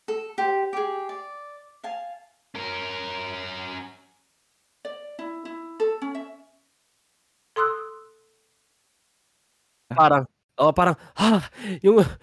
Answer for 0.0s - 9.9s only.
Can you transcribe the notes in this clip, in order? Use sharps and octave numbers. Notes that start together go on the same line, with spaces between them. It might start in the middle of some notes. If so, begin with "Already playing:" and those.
A4
G4 C5
G4 G#4
D5
F5 G#5 A5
C#4 A#4
D5
E4
E4
A4
C#4
E5
A4 C6 D#6 E6 F#6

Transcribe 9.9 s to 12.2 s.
parang oh parang ha yung